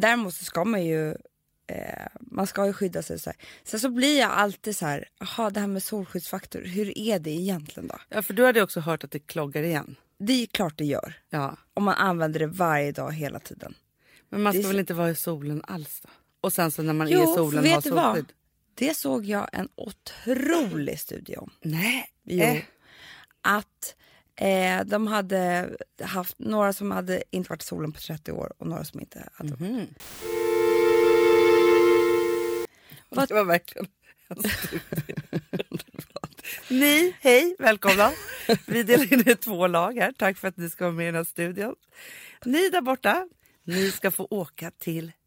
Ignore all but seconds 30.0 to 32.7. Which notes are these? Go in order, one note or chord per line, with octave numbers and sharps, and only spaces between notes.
F4 A4 A#4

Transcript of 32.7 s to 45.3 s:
Vad- Det var verkligen. Ni, hej, välkomna. Vi delar in i två lag här. Tack för att ni ska vara med i den här studion. Ni där borta, ni ska få åka till